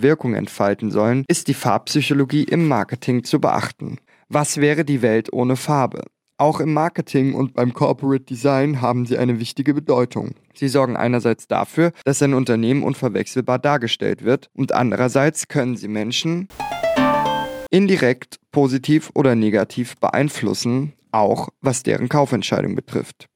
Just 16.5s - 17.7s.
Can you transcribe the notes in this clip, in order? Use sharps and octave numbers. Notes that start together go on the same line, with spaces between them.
G#5
F5
E5
D3 A3 C4 D5
D5
C5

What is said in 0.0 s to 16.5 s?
Wirkung entfalten sollen, ist die Farbpsychologie im Marketing zu beachten. Was wäre die Welt ohne Farbe? Auch im Marketing und beim Corporate Design haben sie eine wichtige Bedeutung. Sie sorgen einerseits dafür, dass ein Unternehmen unverwechselbar dargestellt wird und andererseits können sie Menschen